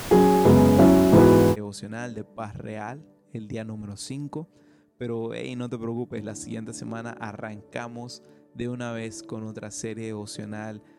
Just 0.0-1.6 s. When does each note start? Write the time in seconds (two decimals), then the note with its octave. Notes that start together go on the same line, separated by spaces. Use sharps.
0.11 F#3 C#4 G#4
0.44 F#2 C#3 G#3 B3
0.78 F#3 C#4 E4
1.12 G#2 E3 B3 F#4 B4